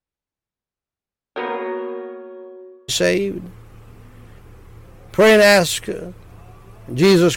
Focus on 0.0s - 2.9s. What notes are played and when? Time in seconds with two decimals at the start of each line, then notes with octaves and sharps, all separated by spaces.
1.36 A#3 B3 F#4 A#4 C#5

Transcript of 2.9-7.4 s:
saved. Pray and ask Jesus